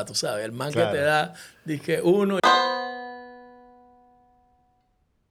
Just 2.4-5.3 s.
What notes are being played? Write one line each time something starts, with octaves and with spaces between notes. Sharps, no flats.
B3 C5 F#5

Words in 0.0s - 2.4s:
tú sabes, el man que te da, dije uno